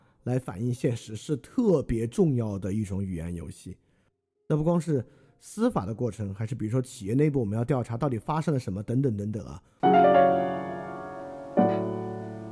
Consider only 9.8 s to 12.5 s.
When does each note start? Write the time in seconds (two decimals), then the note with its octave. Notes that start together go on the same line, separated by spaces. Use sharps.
9.83 C#3 F#3 F#5
9.94 F5
10.04 D5
10.14 C#5 F5
11.57 A2 F#3 D5 F#5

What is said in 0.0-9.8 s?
来反映现实，是特别重要的一种语言游戏。那不光是。司法的过程，还是比如说企业内部，我们要调查到底发生了什么等等等等啊，